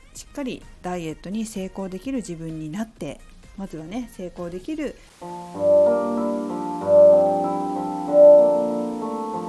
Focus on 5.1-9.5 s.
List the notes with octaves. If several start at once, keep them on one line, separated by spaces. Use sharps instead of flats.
F3
G2
A#3
E4
F3
G2
C4
E4
F3
D3
A#3
E4
A3
F3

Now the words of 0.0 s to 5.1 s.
しっかりダイエットに成功できる自分になってまずはね成功できる